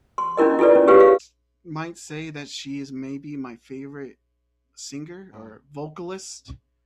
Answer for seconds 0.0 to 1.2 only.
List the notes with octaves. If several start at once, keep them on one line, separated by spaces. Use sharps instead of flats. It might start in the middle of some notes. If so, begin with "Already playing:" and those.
C6
C#4 D4 E4 A#4 D#5
E4 F4 A4 B4 D5
C#4
G4 G#4 B4 C#5 F5
F5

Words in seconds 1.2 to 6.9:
might say that she is maybe my favorite singer or vocalist